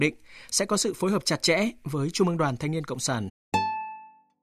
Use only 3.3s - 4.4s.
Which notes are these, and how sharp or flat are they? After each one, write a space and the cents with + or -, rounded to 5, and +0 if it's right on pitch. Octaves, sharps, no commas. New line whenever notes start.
A5 -15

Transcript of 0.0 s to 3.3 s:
định sẽ có sự phối hợp chặt chẽ với Trung ương Đoàn Thanh niên Cộng sản